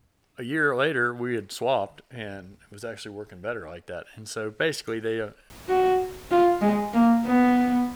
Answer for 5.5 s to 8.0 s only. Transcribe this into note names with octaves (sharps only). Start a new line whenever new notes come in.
F#4
F4
G#3
A#3
B3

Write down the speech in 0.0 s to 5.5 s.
a year later we had swapped and it was actually working better like that and so basically they uh,